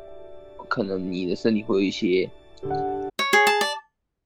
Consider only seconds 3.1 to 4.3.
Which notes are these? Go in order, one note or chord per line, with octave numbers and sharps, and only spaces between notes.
C#5
G#4
A5
D5